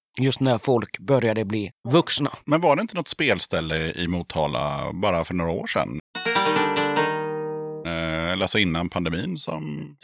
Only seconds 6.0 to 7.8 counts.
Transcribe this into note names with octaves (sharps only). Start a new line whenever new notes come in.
F#4 F#5
A#3 A#4
G3 G4
D#3 D#4
D3 D4
D3 D4
D#3 D#4